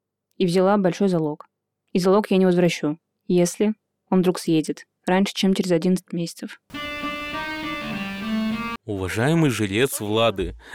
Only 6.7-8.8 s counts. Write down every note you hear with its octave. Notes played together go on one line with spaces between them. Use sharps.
D4
D4
D#4
D4
A3
G3
A3
A#3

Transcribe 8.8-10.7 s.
Уважаемый жилец Влады,